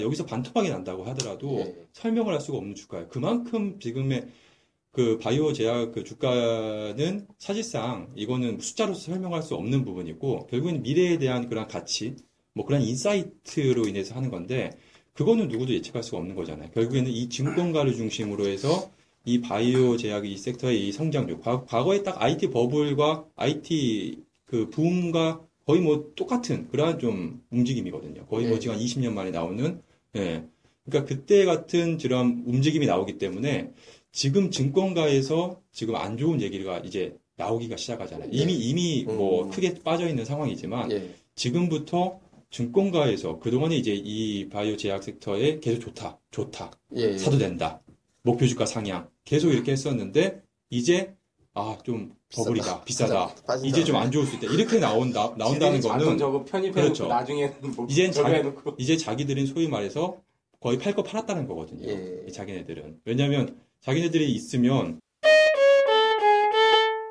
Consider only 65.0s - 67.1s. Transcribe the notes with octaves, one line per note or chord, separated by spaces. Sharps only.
D#5
C#5
A4
G#4
A4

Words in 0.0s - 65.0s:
여기서 반토막이 난다고 하더라도 예. 설명을 할 수가 없는 주가예요. 그만큼 지금의 그 바이오 제약 그 주가는 사실상 이거는 숫자로서 설명할 수 없는 부분이고 결국엔 미래에 대한 그런 가치, 뭐 그런 insight로 인해서 하는 건데 그거는 누구도 예측할 수가 없는 거잖아요. 결국에는 이 증권가를 중심으로 해서 이 바이오 제약 이 섹터의 이 성장률, 과, 과거에 딱 IT 버블과 IT 그 붐과 거의 뭐 똑같은 그러한 좀 움직임이거든요. 거의 뭐 예. 지금 한 20년 만에 나오는 예. 그러니까 그때 같은 그런 움직임이 나오기 때문에 지금 증권가에서 지금 안 좋은 얘기가 이제 나오기가 시작하잖아요. 이미 이미 뭐 음. 크게 빠져 있는 상황이지만 예. 지금부터 증권가에서 그동안에 이제 이 바이오 제약 섹터에 계속 좋다, 좋다, 예. 사도 된다, 목표 주가 상향 계속 이렇게 했었는데 이제 아좀 버블이다, 비싸다, 빠진다. 이제 좀안 좋을 수 있다 이렇게 나온다 나온다는 거는 저거 편입해놓고 그렇죠. 나중에는 뭐 이젠 저거 자, 해놓고 이제 자기들은 소위 말해서 거의 팔거 팔았다는 거거든요. 예. 이 자기네들은. 왜냐하면 자기네들이 있으면